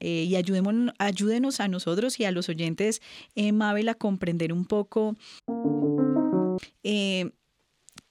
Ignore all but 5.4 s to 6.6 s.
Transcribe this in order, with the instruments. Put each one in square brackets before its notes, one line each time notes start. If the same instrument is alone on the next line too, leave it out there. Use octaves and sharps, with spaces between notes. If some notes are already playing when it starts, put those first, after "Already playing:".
[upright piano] A#3
D3
D3
C4
D#4
F#3